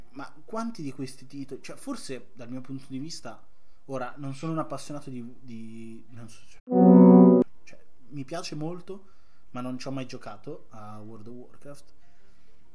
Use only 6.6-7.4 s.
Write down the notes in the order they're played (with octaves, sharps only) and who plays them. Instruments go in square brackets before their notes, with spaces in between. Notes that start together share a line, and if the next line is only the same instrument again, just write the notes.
[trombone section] C3 F#3 B3